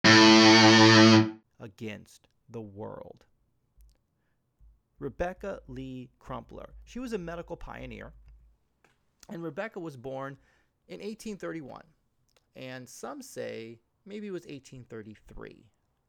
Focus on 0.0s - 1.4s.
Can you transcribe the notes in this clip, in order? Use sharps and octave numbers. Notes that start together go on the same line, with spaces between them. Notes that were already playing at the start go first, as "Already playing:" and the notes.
A2